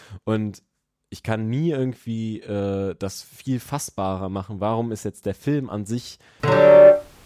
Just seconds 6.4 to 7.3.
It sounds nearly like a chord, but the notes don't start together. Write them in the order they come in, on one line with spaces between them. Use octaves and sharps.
D3 F#3 G3